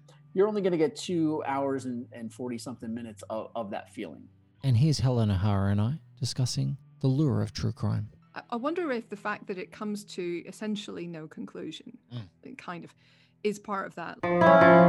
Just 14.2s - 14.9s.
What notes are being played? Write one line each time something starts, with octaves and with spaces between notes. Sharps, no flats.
F3
E4
C#4
F3